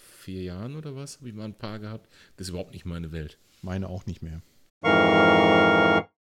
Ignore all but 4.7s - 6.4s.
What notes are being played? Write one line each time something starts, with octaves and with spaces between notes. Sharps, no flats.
F2 G#2 E3 A#4 F5 C#6